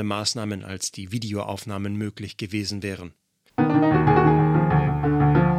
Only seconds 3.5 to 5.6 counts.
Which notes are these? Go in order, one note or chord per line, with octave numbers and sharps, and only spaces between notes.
D#3 B3
D4
D#3
D#4
D#2 F#4
D#2 G#4
F#4
D#3 G#4
D#2
F3
D2
D2
D3
D2
F3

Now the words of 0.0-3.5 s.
Maßnahmen als die Videoaufnahmen möglich gewesen wären.